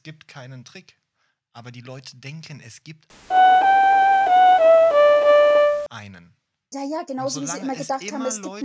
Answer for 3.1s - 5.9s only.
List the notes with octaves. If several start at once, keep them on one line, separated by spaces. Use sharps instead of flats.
F#5
G5
F#5
E5
D5
D5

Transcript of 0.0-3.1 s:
gibt keinen Trick. Aber die Leute denken, es gibt